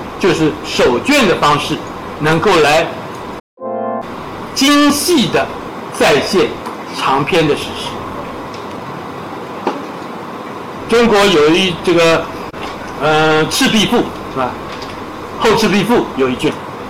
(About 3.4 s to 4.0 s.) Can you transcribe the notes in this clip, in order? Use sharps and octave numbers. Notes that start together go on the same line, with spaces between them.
A#2 A3 C4 F4 C5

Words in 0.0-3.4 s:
就是手卷的方式，能够来